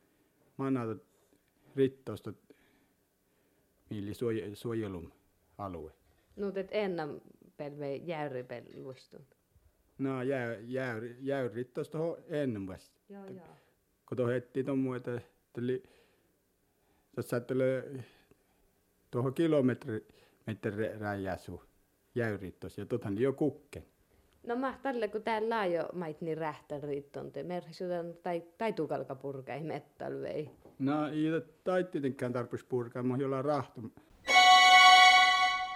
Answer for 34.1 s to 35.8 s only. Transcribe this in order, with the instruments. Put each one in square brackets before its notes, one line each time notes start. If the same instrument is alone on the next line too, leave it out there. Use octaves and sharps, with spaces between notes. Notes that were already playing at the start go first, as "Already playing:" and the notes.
[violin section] F#5 C#6 B6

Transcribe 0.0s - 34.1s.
manna rittosta, mieli suojelun alue. No, et ennen pelve jäyripel luistun. No, jäy, jäy, jäyrit tuosta ennen vasta. Joo, joo. Kun tuohon heti tuon muu, että tuli, tuossa tuli tuohon kilometri, metri räjäsu jäyrit tuossa, ja tuothan jo kukken. No mä tälle, kun täällä laajo mait niin rähtän riitton, te merkisuudan tai, tai tukalka purkai mettäl vei. No ei tai tietenkään tarpeeksi purkaa, mutta jollain rahtu,